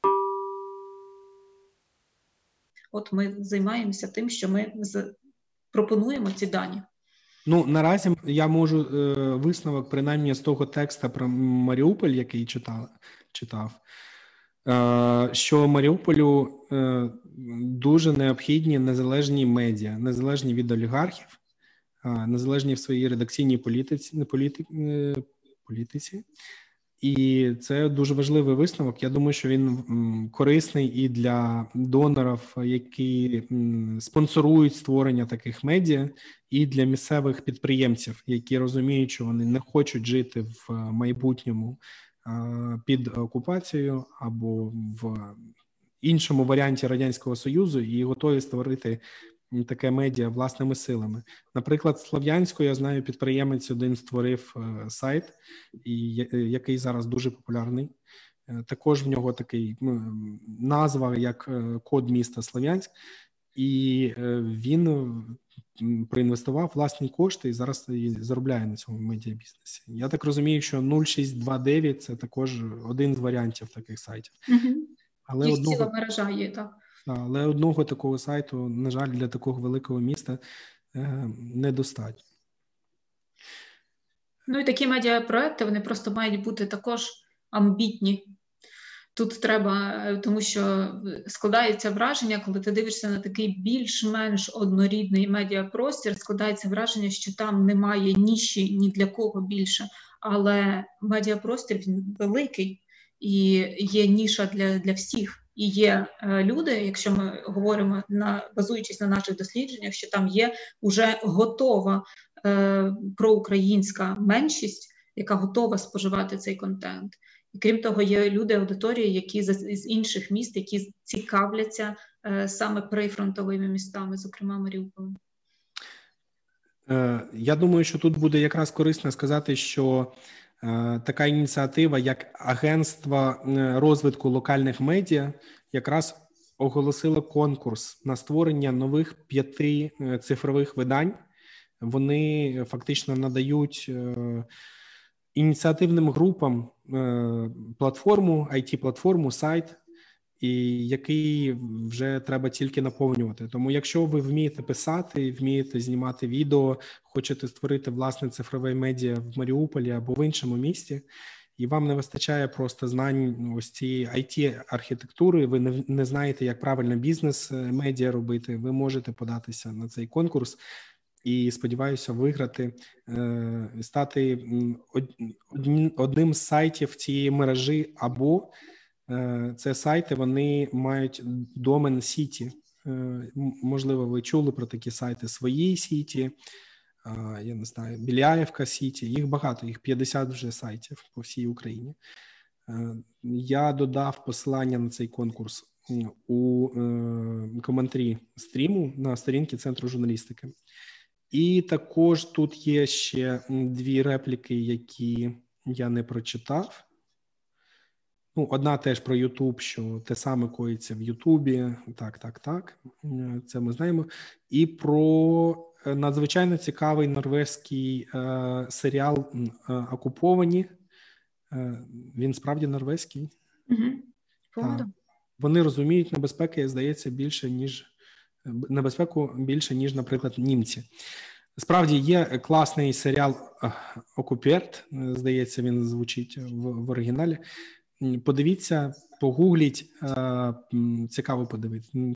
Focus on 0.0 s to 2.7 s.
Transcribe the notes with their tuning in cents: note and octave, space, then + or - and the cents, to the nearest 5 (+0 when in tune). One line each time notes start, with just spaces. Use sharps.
G4 +0 B5 -25 D6 +0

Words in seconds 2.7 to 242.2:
От ми займаємося тим, що ми з, пропонуємо ці дані. Ну наразі я можу е, висновок, принаймні з того текста про Маріуполь, який читав, читав е, що Маріуполю е, дуже необхідні незалежні медіа, незалежні від олігархів, е, незалежні в своїй редакційній політиці, політи, політиці. І це дуже важливий висновок. Я думаю, що він корисний і для донорів, які спонсорують створення таких медіа, і для місцевих підприємців, які розуміють, що вони не хочуть жити в майбутньому під окупацією або в іншому варіанті радянського союзу, і готові створити таке медіа власними силами. Наприклад, Слов'янську я знаю, підприємець один створив е, сайт, який зараз дуже популярний. Е, також в нього такий назва як е, код міста Слов'янськ, і він проінвестував власні кошти і зараз заробляє на цьому медіабізнесі. Я так розумію, що 0629– це також один з варіантів таких сайтів. Угу. Але Їх одного... ціла мережа є, так. Але одного такого сайту, на жаль, для такого великого міста е, недостатньо. Ну і такі медіапроекти вони просто мають бути також амбітні. Тут треба, е, тому що складається враження, коли ти дивишся на такий більш-менш однорідний медіапростір, складається враження, що там немає ніші ні для кого більше. Але медіапростір він великий і є ніша для, для всіх. І є е, люди, якщо ми говоримо на базуючись на наших дослідженнях, що там є вже готова е, проукраїнська меншість, яка готова споживати цей контент. І крім того, є люди аудиторії, які з інших міст, які цікавляться е, саме прифронтовими містами, зокрема Маріуполем. Е, я думаю, що тут буде якраз корисно сказати, що е, така ініціатива, як Агентство е, розвитку локальних медіа, якраз оголосила конкурс на створення нових п'яти цифрових видань. Вони фактично надають ініціативним групам платформу, it платформу сайт і який вже треба тільки наповнювати. Тому, якщо ви вмієте писати, вмієте знімати відео, хочете створити власне цифрове медіа в Маріуполі або в іншому місті, і вам не вистачає просто знань ось цієї it архітектури. Ви не, не знаєте, як правильно бізнес е, медіа робити. Ви можете податися на цей конкурс. І сподіваюся виграти, е, стати одним з сайтів цієї мережі або Е, це сайти, вони мають домен Сіті. Е, можливо, ви чули про такі сайти свої Сіті, я не знаю, Біляєвка Сіті. Їх багато, їх 50 вже сайтів по всій Україні. Я додав посилання на цей конкурс у коментарі стріму на сторінці Центру журналістики. І також тут є ще дві репліки, які я не прочитав. Ну, Одна теж про Ютуб, що те саме коїться в Ютубі. Так, так, так. Це ми знаємо. І про е, надзвичайно цікавий норвезький е, серіал е, Окуповані. Е, Він справді норвезький. Угу. Вони розуміють небезпеки, здається, більше, ніж небезпеку більше, ніж, наприклад, німці. Справді є класний серіал е, Окуперт. Здається, він звучить в, в оригіналі. Подивіться, погугліть, е, цікаво подивитися.